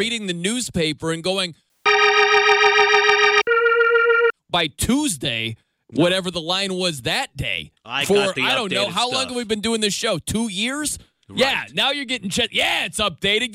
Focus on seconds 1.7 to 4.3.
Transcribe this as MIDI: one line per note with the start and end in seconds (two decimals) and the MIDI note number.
1.86 3.41 68
1.86 3.41 79
1.86 3.41 82
1.86 3.41 94
3.47 4.30 70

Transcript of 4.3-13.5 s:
by Tuesday. No. Whatever the line was that day. I for got the I don't know how stuff. long have we been doing this show? Two years. Right. Yeah, now you're getting checked. yeah, it's updated.